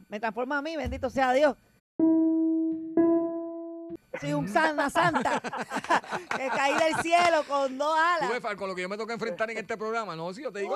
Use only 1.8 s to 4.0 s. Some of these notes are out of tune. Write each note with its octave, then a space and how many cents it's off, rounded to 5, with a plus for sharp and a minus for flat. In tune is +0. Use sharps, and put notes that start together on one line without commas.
E4 -35
E4 +20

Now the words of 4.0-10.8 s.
Soy un sana santa. que caí del cielo con dos Tú ves, alas. Falco, lo que yo me toca enfrentar en este programa, no, si yo te digo